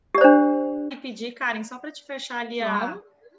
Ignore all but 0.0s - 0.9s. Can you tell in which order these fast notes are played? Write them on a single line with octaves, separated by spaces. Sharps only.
G4 D5 C5 D4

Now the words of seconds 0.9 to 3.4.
e pedir, Karen, só para te fechar ali claro. a,